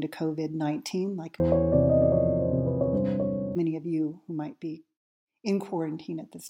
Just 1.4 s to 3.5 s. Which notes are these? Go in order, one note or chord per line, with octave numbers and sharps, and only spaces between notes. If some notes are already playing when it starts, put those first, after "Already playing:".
Already playing: E2 C5
C#5
C3 D5
D#5
D5
F3 C#5
C5
C3
B4
C#5
G2 C5
C#5